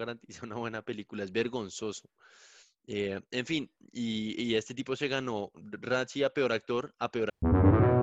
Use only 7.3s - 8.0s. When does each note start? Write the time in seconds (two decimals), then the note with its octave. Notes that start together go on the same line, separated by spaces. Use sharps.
7.42 E2
7.52 F#2
7.62 G2
7.71 A2
7.80 B2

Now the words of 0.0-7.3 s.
garantiza una buena película, es vergonzoso. Eh, en fin, y, y este tipo se ganó Razzie a peor actor, a peor